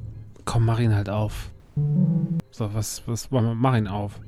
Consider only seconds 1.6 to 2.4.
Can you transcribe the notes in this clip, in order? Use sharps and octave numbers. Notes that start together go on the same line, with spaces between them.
D3
F#3
E3